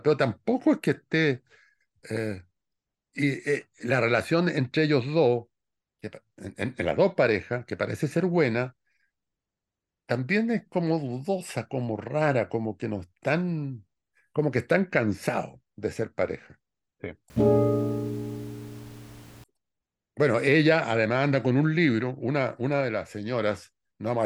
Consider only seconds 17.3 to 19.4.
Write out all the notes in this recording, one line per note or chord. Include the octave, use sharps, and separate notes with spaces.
A#2 A3 D4 G#4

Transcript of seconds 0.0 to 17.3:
pero tampoco es que esté... eh, y la relación entre ellos dos, que en las dos parejas, que parece ser buena, también es como dudosa, como rara, como que no están, como que están cansados de ser pareja.